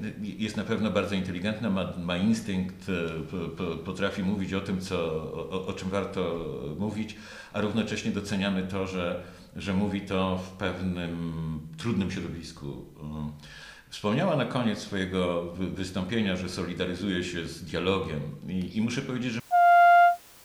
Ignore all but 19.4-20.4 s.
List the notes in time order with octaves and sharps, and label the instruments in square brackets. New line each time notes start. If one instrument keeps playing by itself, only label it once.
[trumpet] F5